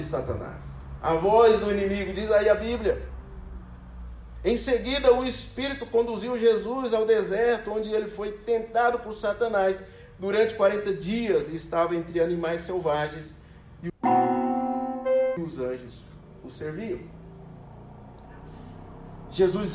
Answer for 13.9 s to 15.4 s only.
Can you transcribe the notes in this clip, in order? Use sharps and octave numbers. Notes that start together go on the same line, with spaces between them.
B2 C4 E4 F#4 F#5 B5
C5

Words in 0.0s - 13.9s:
Satanás, a voz do inimigo, diz aí a Bíblia. Em seguida, o Espírito conduziu Jesus ao deserto, onde ele foi tentado por Satanás durante 40 dias e estava entre animais selvagens e